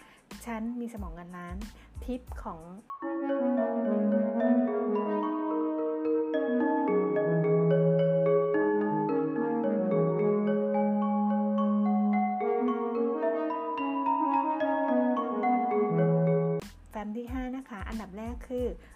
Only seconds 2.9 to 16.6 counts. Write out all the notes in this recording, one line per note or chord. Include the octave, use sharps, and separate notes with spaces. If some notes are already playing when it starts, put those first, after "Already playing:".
Already playing: C#6
C#4 E4
C#4
C#5
B3
A#3 E5
G#3 C#5
A#3 C#5
A#3
B3 E5
A#3 G#4
G#3
B5
D#4
C#6
A#4
A#4
A#4
C#4 D#5
B3
C#4 D#4
C#4
F#3 G#4
D#3
D#5
E3
D#3
G#4
E3
C#5
C#5
G#4
G#3 D#4
G#3
D#4
D#3
C#4 A#4
A#3 D#4
G#3 C#5
F#3
E3 G#4
F#3
G#3 G#4
C#5
G#5
C#6
C#5
C#6
F#5
F#5
A#3 G#4
B3
A#3 C#6
C#4 A#4
D#4
E5
D#4
B5
C#4 B5
A#5
D#4
C#4
A#5
D#4
C#4 D#5
C#4
B3 D#5
A#3 C#6
G#3
B3 F#5
A#3
G#3 G#4
E3
C#5
E3
G#4